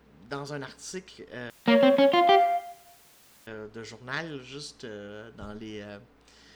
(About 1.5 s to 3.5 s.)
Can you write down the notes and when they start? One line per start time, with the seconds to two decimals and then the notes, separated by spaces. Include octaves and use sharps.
1.68 A#3 C#5
1.83 C4
1.98 C#4 C#5
2.13 F4 F5
2.29 G4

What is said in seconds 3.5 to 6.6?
de journal, juste dans les